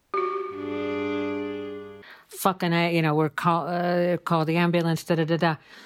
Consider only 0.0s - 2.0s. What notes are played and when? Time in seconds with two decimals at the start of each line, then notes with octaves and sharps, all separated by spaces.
0.14 F#4 G4
0.53 G2 D4 G#4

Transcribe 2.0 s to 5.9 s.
fucking, you know, we're call, uh, call the ambulance, da da da da.